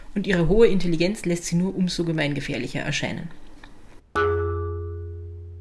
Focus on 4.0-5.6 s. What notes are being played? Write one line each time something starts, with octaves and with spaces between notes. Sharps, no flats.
F2 G#4 D6 E6 F#6